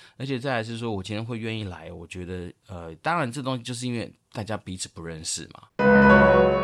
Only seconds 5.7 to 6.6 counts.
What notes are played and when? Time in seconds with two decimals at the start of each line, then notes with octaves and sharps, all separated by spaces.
5.79 C#2 B4
5.95 C#2
6.02 B4
6.09 F#3 C#5